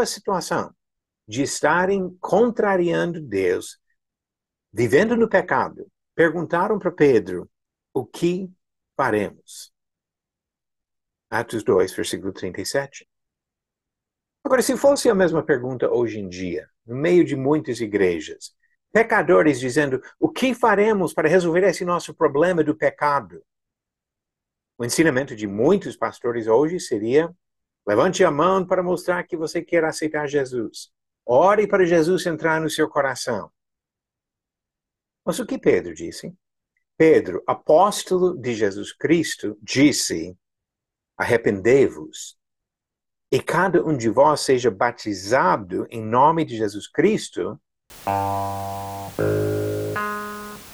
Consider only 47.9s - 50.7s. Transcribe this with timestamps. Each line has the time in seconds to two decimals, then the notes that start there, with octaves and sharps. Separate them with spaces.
48.07 G2
49.19 G#1
49.96 G#3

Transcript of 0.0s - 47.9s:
situação de estarem contrariando Deus, vivendo no pecado, perguntaram para Pedro: o que faremos? Atos 2, versículo 37. Agora, se fosse a mesma pergunta hoje em dia, no meio de muitas igrejas, pecadores dizendo: o que faremos para resolver esse nosso problema do pecado? O ensinamento de muitos pastores hoje seria: levante a mão para mostrar que você quer aceitar Jesus. Ore para Jesus entrar no seu coração. Mas o que Pedro disse? Pedro, apóstolo de Jesus Cristo, disse: arrependei-vos e cada um de vós seja batizado em nome de Jesus Cristo